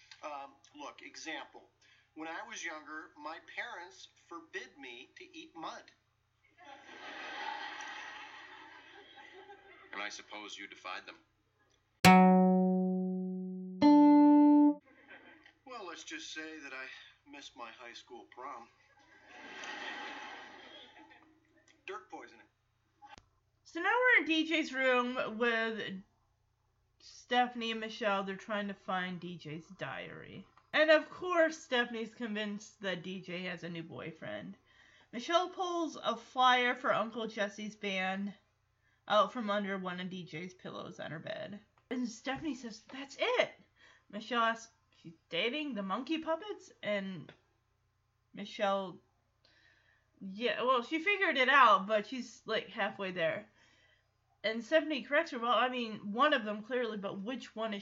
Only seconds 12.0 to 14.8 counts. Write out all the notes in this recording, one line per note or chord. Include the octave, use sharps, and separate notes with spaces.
F#3
D4